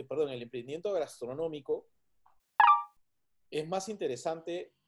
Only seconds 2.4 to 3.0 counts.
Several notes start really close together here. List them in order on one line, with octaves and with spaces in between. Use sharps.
G#5 A#5 D6